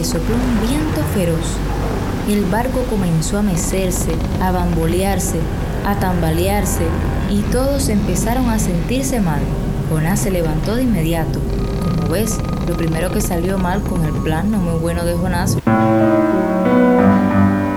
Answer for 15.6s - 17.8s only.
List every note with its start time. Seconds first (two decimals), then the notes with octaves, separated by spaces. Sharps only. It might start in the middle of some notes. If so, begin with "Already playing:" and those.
15.67 A2
16.00 D#4
16.32 F#3
16.65 B3
16.99 G2
17.31 G2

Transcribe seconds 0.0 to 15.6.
sopló un viento feroz. El barco comenzó a mecerse, a bambolearse, a tambalearse y todos empezaron a sentirse mal. Jonás se levantó de inmediato. Como ves, lo primero que salió mal con el plan no muy bueno de Jonás